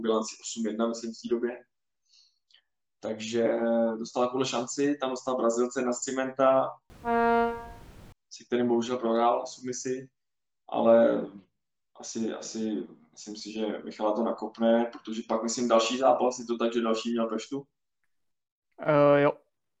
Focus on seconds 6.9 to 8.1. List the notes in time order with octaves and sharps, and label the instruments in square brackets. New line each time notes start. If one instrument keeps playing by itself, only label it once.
[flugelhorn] A#3